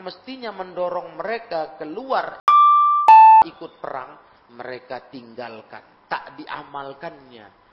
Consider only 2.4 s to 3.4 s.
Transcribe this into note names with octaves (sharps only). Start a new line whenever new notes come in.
D6
A5